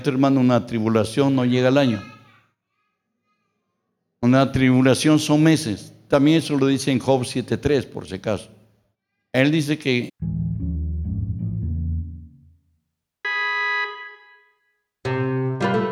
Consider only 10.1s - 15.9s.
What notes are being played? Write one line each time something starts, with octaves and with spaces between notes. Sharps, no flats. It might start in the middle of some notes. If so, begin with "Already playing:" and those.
D1 A1 E3 G#3
D#2 F3 C#4
A#1 F2 G#2
A1 A2 F3
E2 C#3 A#3 B3
G#4 B5
C3
G3 F4 B4
A3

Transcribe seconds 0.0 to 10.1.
tu hermano, una tribulación no llega al año. Una tribulación son meses. También eso lo dice en Job 7.3, por si acaso. Él dice que